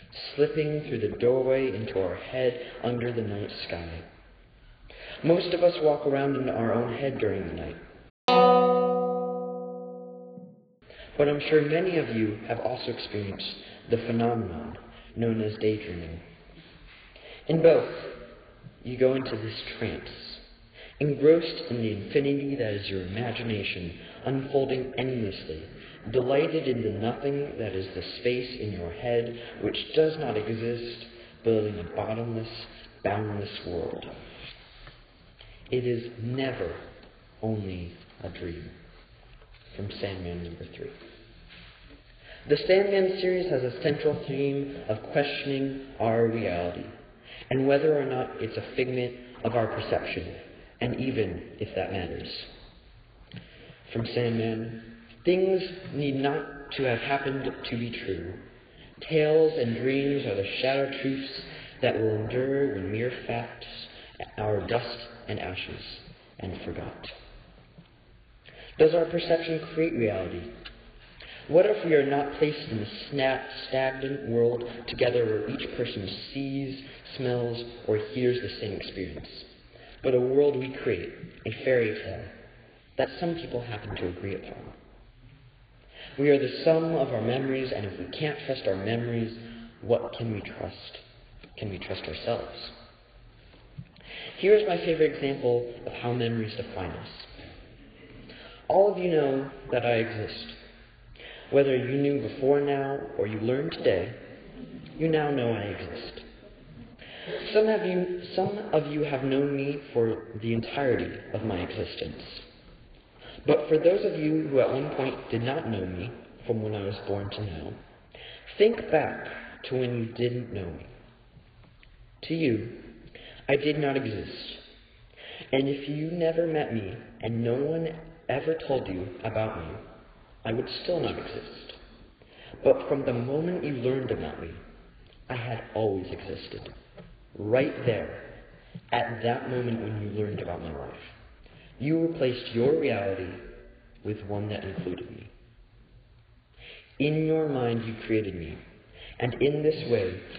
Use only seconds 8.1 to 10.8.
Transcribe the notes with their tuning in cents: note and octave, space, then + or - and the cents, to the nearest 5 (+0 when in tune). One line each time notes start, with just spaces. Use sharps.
F#3 -25 B3 +10